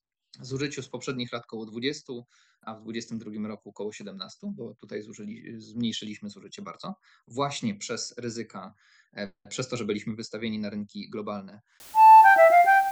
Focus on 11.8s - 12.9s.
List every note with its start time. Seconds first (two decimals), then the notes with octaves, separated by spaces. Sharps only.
11.95 A5
12.24 G5
12.37 E5
12.51 F5
12.66 G5